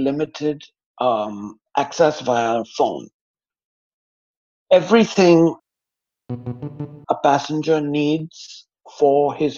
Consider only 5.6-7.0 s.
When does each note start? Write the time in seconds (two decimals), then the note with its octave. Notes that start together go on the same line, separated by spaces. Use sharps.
6.30 B2
6.46 B2
6.62 D3
6.80 D3